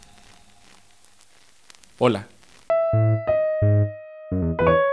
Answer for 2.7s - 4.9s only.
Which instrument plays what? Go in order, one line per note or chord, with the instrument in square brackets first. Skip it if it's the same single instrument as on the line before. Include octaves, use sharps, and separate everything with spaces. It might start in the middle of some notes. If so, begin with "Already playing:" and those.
Already playing: [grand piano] E5
[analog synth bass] A2
[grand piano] D#5
[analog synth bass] G#2
F#2
E2
[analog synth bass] E2 [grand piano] B4
[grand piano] C#5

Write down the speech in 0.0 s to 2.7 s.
Hola,